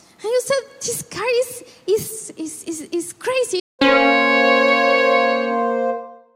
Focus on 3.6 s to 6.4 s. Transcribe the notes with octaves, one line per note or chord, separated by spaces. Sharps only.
A#3 C#4 C5 C#5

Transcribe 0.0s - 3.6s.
And you said, this car is, is, is, is, is crazy.